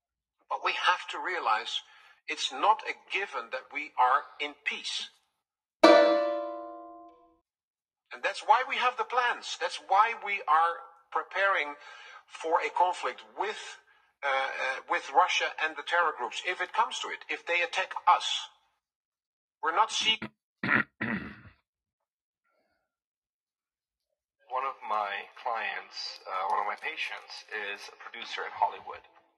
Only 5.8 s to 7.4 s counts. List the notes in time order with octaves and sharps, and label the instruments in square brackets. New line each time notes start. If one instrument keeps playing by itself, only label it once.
[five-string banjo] E4 F4 B4 D5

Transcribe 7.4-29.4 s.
And that's why we have the plans. That's why we are preparing for a conflict with, uh, uh, with Russia and the terror groups, if it comes to it, if they attack us. We're not seeking. One of my clients, uh, one of my patients, is a producer in Hollywood.